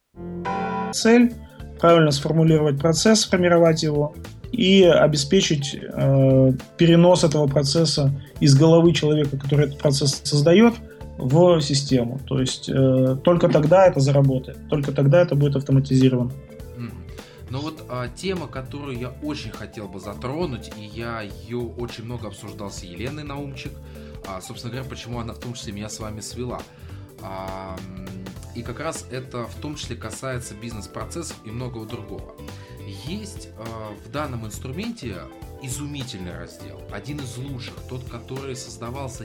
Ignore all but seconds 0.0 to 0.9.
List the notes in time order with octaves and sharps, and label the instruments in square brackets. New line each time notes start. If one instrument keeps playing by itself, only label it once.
[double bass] F1 F3
[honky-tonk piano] F1 B4 G5 [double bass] F#3 A3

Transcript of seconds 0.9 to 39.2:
цель, правильно сформулировать процесс, сформировать его, и обеспечить э, перенос этого процесса из головы человека, который этот процесс создает, в систему. То есть э, только тогда это заработает, только тогда это будет автоматизировано. а, тема, которую я очень хотел бы затронуть, и я ее очень много обсуждал с Еленой Наумчик. А, собственно говоря, почему она в том числе меня с вами свела. А, и как раз это в том числе касается бизнес-процессов и многого другого. Есть а, в данном инструменте изумительный раздел, один из лучших, тот, который создавался